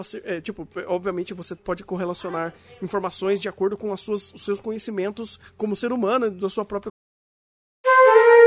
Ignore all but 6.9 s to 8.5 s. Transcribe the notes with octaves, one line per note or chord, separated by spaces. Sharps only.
C5
A4
A#4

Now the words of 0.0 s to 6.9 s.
ser. É, tipo, obviamente você pode correlacionar informações de acordo com as suas, os seus conhecimentos como ser humano, da sua própria